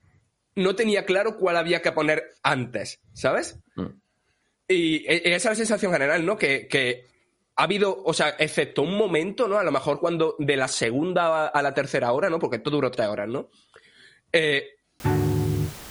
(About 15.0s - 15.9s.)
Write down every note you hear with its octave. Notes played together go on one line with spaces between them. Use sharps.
D#2 G#2 D3 F#4 A5